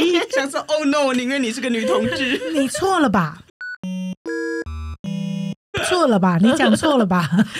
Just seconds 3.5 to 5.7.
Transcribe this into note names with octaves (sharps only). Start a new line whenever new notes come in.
F#6
F#3
E4 A#4 G#6
D#2
E3 G3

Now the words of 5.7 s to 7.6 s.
错了吧？你讲 错了吧？